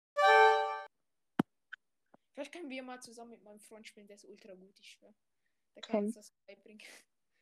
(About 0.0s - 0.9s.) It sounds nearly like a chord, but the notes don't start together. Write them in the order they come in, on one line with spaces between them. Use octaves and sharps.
D5 G5 A4